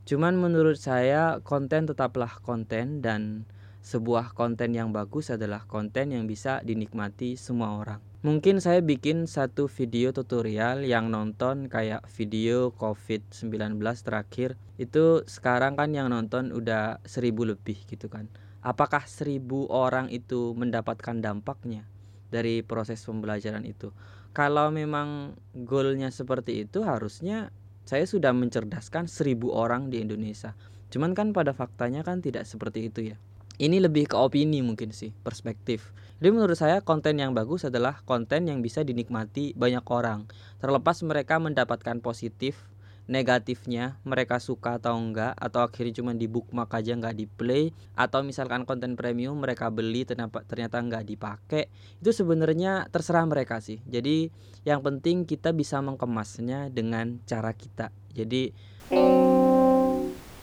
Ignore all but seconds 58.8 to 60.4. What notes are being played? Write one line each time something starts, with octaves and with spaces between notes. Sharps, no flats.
F#3 C4 D4